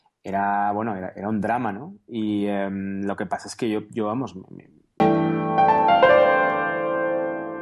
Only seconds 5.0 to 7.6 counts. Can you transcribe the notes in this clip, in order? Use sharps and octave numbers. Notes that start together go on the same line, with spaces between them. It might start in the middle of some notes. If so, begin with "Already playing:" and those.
Already playing: G2 E3 A3 G5
G5
A5
F5
C5
D5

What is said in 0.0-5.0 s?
era, bueno, era, era un drama, ¿no? Y em, lo que pasa es que yo, yo vamos, me,